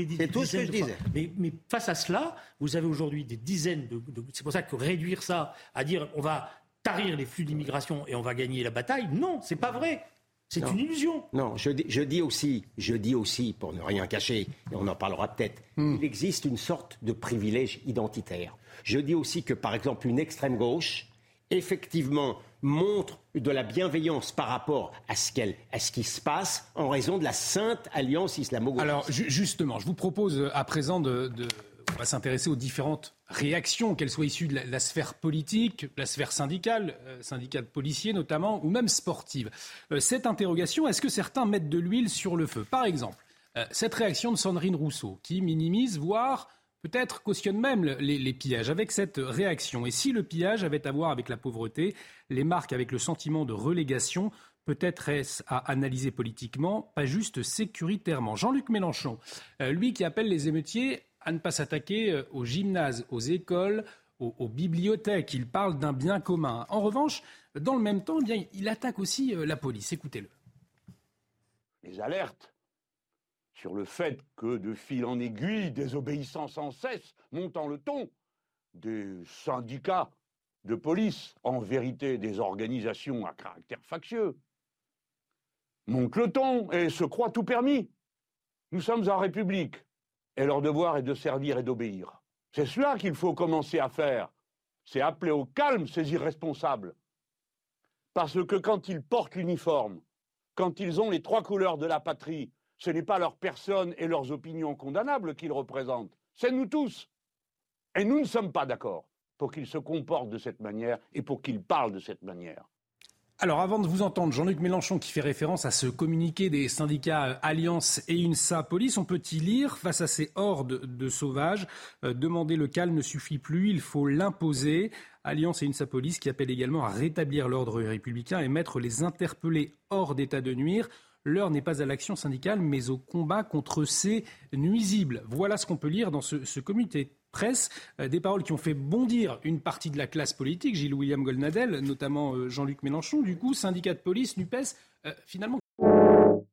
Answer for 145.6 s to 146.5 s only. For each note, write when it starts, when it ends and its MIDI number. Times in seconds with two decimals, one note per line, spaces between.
145.82 146.34 44
145.82 146.34 53
145.82 146.34 56
145.82 146.34 57
145.82 146.34 62
145.82 146.34 66